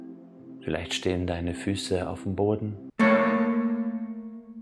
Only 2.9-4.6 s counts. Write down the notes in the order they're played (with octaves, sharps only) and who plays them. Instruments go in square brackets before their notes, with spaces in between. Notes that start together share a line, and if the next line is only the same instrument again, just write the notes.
[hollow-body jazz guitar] A3 A#3 C#5